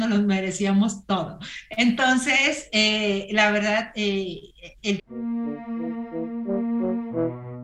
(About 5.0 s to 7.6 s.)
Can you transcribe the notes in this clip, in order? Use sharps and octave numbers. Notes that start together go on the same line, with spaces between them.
B2 A#3
D3
E3
E3
G3 A#3
F#3
B2 E3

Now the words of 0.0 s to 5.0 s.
no nos merecíamos todo. Entonces, eh, la verdad, eh, el